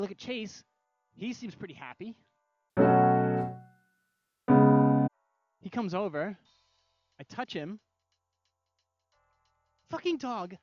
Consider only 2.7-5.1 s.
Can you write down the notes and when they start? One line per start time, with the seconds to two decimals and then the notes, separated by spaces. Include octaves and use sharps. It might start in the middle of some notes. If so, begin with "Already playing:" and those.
2.77 B2 F#3 A3 C#4 F#4
4.48 C#3 G#3 B3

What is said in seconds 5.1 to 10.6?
He comes over. I touch him. Fucking dog